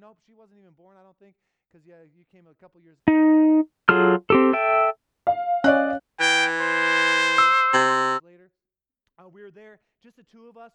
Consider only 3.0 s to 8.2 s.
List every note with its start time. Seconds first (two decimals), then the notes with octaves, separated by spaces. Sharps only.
3.08 D#4
3.89 F#3 F4 G#4 A4 F6
4.30 C4 G4 A4
4.53 A4 E5 G5
5.27 F5
5.64 C#4 D5 D#5 F#6
6.20 E3 G5
6.61 C5
7.38 E6
7.73 C3